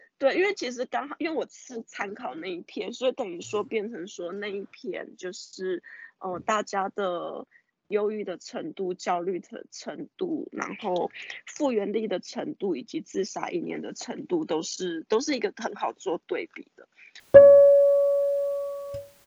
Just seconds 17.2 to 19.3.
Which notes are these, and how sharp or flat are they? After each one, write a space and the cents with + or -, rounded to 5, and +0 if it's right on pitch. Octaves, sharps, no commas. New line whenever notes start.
C#5 +30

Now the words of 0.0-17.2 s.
对，因为其实刚好，因为我是参考那一篇，所以等于说变成说那一篇就是，呃，大家的忧郁的程度、焦虑的程度，然后复原力的程度以及自杀一年的程度，都是都是一个很好做对比的。